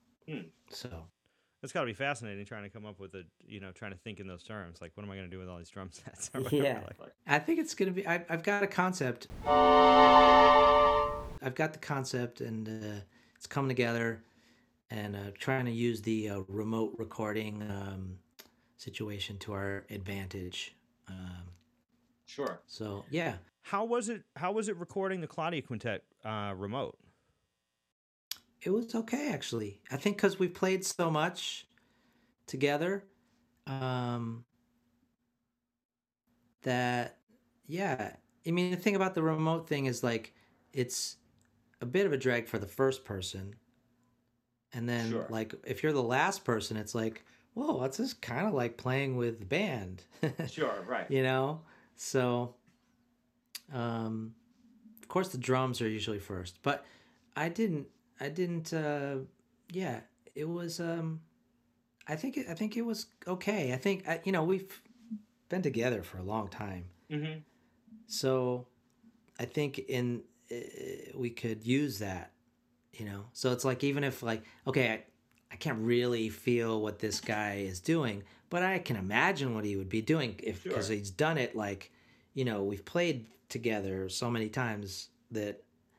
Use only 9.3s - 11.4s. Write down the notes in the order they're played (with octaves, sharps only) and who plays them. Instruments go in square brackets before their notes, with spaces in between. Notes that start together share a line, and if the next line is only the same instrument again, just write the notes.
[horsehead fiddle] C4 F#5 [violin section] A4 A#5 C6 [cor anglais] D5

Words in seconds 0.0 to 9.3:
Mm. So It's got to be fascinating trying to come up with a, you know, trying to think in those terms. Like, what am I going to do with all these drum sets? or Yeah. like- I think it's going to be. I, I've got a concept.